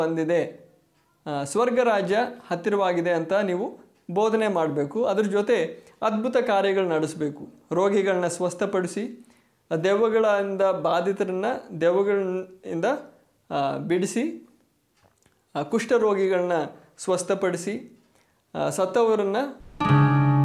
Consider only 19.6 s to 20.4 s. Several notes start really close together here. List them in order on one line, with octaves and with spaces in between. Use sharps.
D4 G#3 C#3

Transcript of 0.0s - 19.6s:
ಬಂದಿದೆ ಸ್ವರ್ಗ ರಾಜ್ಯ ಹತ್ತಿರವಾಗಿದೆ ಅಂತ ನೀವು ಬೋಧನೆ ಮಾಡಬೇಕು. ಅದ್ರ ಜೊತೆ ಅದ್ಭುತ ಕಾರ್ಯಗಳು ನಡೆಸಬೇಕು. ರೋಗಿಗಳನ್ನ ಸ್ವಸ್ಥಪಡಿಸಿ ದೆವ್ವಗಳಿಂದ ಬಾಧಿತರನ್ನ ದೆವ್ವಗಳಿಂದ ಬಿಡಿಸಿ ಕುಷ್ಠರೋಗಿಗಳನ್ನ ಸ್ವಸ್ಥಪಡಿಸಿ ಸತ್ತವರನ್ನ